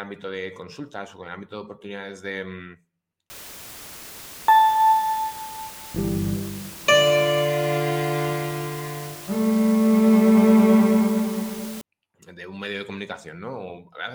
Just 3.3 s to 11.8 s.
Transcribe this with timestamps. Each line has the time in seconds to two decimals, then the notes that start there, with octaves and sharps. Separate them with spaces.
4.48 A5
5.94 G1 E3 G3
6.88 D3 F4 D5
9.29 G3 A3